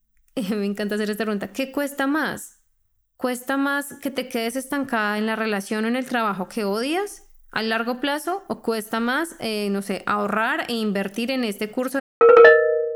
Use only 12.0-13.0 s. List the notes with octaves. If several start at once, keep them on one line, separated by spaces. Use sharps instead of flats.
A#4
B4
A#4
D#5